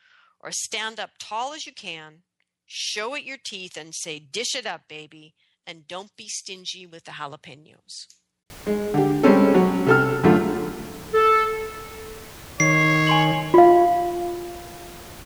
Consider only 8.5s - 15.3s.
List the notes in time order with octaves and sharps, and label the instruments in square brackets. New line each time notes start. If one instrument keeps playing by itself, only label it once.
[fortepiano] G#3
D3 G4
G3 G#3 C4 C#4 A4
F#3 C#4
C3 A4 F6
F#2 D3 A3 F4
[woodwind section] A4
[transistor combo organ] D#3 [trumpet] C#5 [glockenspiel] C7
[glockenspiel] G#5 C6 F#7
[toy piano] F4 F5